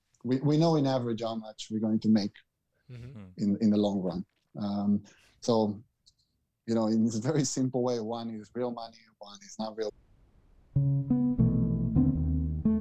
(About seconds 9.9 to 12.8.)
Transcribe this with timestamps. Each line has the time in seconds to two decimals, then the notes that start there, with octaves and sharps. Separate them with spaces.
10.76 C#3
11.10 B3
11.38 A#1 B2 E3 A3
11.95 D#2 D3 B3 C4
12.15 D#2
12.65 A3